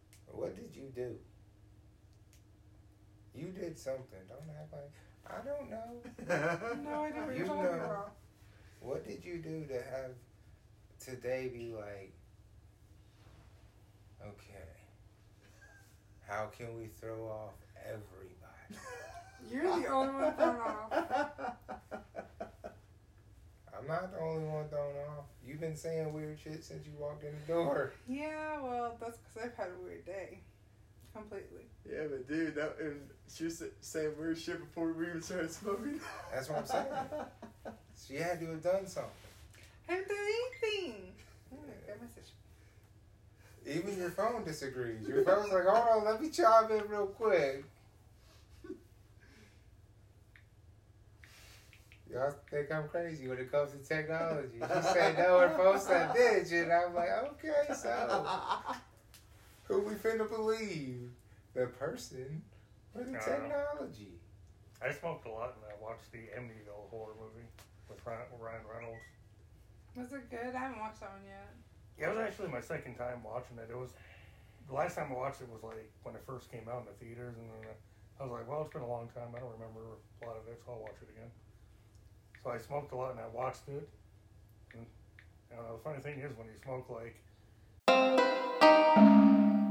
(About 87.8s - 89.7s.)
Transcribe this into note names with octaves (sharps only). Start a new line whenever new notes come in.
C4 F5
B4 C5
D#4 G4
G#3 A3 C#4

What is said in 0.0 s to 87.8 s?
What did you do? You did something. Don't act like I don't know. No idea what You you're talking know. about. What did you do to have today be like? Okay. How can we throw off everybody? You're the only one thrown off. I'm not the only one thrown off. You've been saying weird shit since you walked in the door. Yeah, well, that's because I've had a weird day. Completely. Yeah, but dude, that and she was saying weird shit before we even started smoking. That's what I'm saying. She had to have done something. I haven't done anything. Oh, Yeah. that message. Even your phone disagrees. Your phone's like, hold on, let me chime in real quick. Y'all think I'm crazy when it comes to technology. You say no and post that bitch, and I'm like, okay, so who we finna believe? The person or the No. technology? I smoked a lot and I watched the Amityville horror movie with Ryan, Ryan Reynolds. Was it good? I haven't watched that one yet. Yeah, it was actually my second time watching it. It was the last time I watched it was like when it first came out in the theaters, and then I was like, well, it's been a long time. I don't remember a lot of it, so I'll watch it again. So I smoked a lot and I watched it. And you know, the funny thing is, when you smoke, like